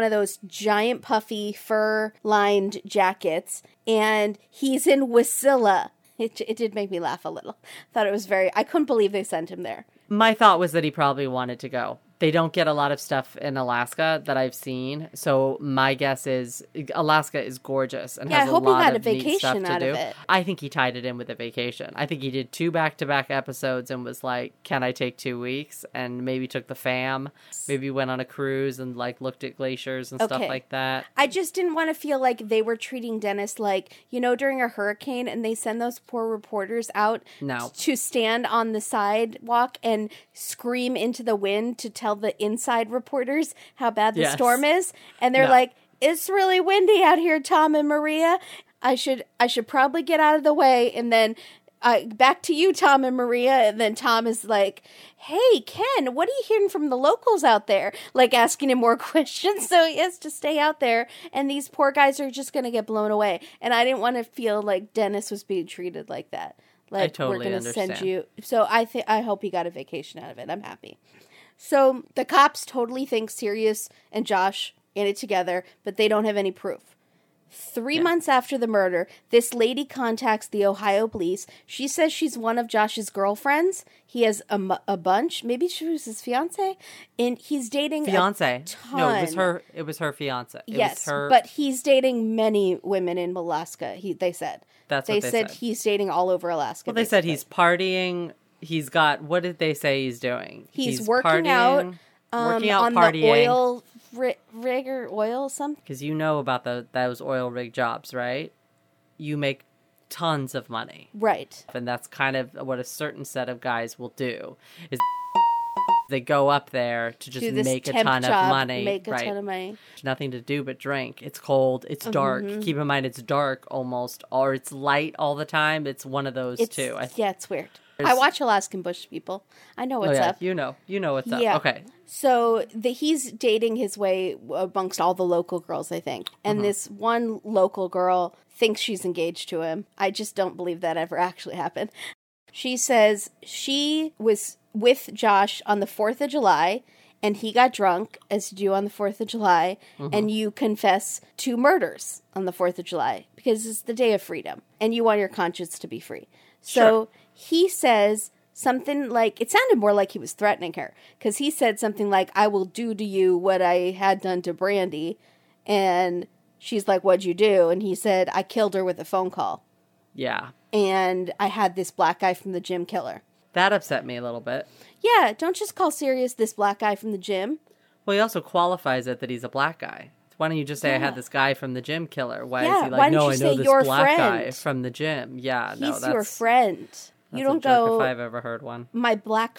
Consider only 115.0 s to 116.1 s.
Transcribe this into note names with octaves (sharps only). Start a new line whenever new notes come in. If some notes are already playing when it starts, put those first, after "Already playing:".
Already playing: B5
A#5
B5
A#5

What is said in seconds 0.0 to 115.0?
of those giant puffy fur lined jackets, and he's in Wasilla. It, it did make me laugh a little. Thought it was very. I couldn't believe they sent him there. my thought was that he probably wanted to go They don't get a lot of stuff in Alaska that I've seen. So my guess is Alaska is gorgeous and Yeah, has I hope a he lot got a of neat stuff vacation to out do. of it. I think he tied it in with a vacation. I think he did two back to back episodes and was like, "Can I take two weeks?" And maybe took the fam, maybe went on a cruise and like looked at glaciers and stuff like that. I just didn't want to feel like they were treating Dennis like, you know, during a hurricane and they send those poor reporters out No. to stand on the sidewalk and scream into the wind to tell the inside reporters how bad the Yes. storm is. And they're No. like, it's really windy out here, Tom and Maria. I should I should probably get out of the way and then uh, back to you, Tom and Maria. And then Tom is like, Hey, Ken, what are you hearing from the locals out there? Like asking him more questions. So he has to stay out there. And these poor guys are just going to get blown away. And I didn't want to feel like Dennis was being treated like that. Like, totally we're going to send you. So I think, I hope he got a vacation out of it. I'm happy. So the cops totally think Sirius and Josh in it together, but they don't have any proof. Three months after the murder, this lady contacts the Ohio police. She says she's one of Josh's girlfriends. He has a, mu- a bunch. Maybe she was his fiance, and he's dating Fiance. No, it was her. It was her fiance. It yes, was her. but he's dating many women in Alaska. He they said That's they, what they said, said. he's dating all over Alaska. well, they said he's partying. He's got. What did they say he's doing? He's working out, um, working out, on partying. the oil ri- rig or oil something. because you know about the those oil rig jobs, right? You make tons of money. Right. And that's kind of what a certain set of guys will do is